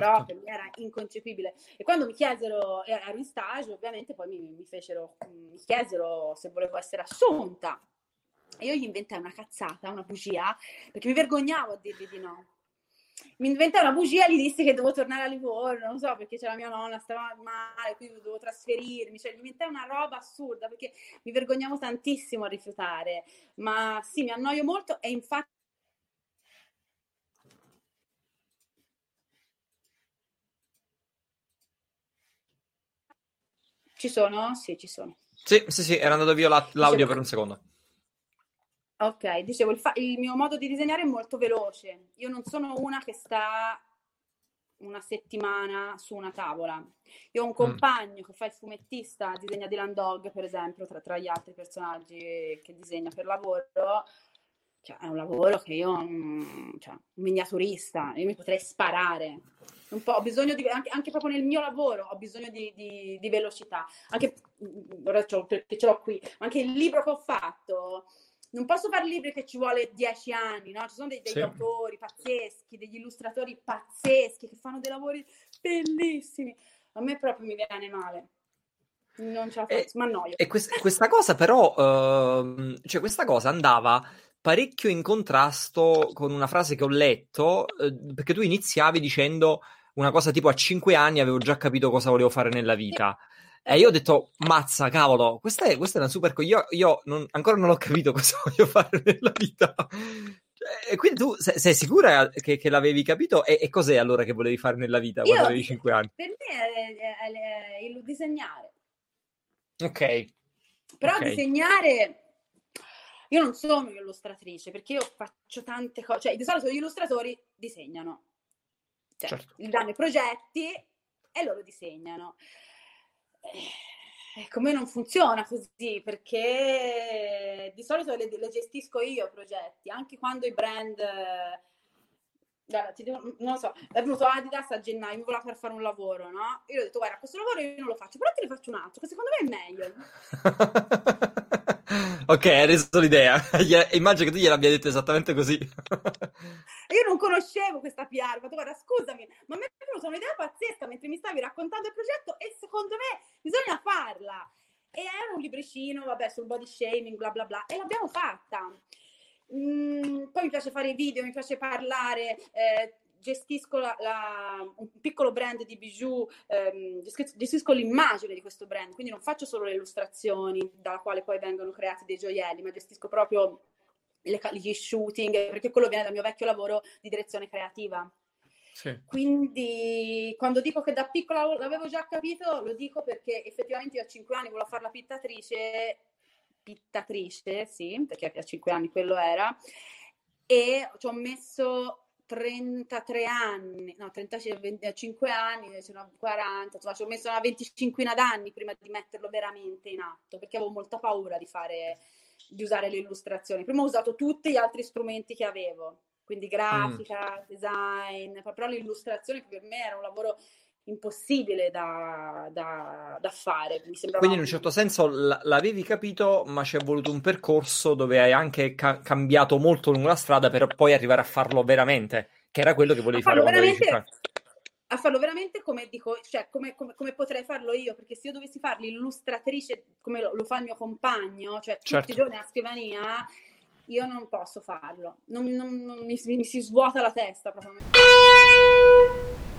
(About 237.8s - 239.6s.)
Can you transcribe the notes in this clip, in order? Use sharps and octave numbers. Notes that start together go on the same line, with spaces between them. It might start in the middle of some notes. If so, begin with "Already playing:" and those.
B4 B5